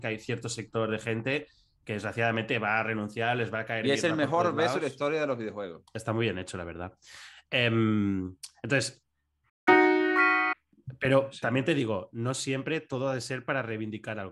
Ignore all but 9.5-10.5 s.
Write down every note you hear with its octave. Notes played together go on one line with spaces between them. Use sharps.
D#4 F#4 F#6 A#6 C#7
C#6 F6 B6 D#7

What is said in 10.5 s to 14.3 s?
pero Sí. también te digo, no siempre todo ha de ser para reivindicar algo.